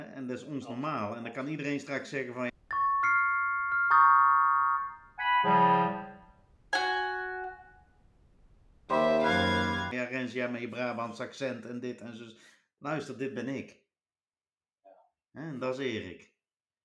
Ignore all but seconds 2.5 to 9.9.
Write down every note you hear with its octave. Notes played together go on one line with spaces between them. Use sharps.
C#6 A6
F6 C7 C#7
F6
A#5 C#6 D#6 G6 A6
F#5 G#5 B5
A2 C#3 F3 G3
F#4 G#5
D#2 G3 C5 E5
F#2 B4 F5 G#6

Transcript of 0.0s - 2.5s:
En dat is ons normaal. En dan kan iedereen straks zeggen van...